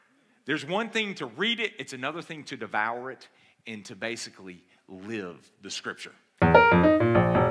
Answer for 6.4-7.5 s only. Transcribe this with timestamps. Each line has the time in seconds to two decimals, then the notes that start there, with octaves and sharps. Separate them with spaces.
6.42 E2
6.55 A#4
6.72 F2
6.83 D#4
7.00 A#2
7.15 A#1
7.35 E1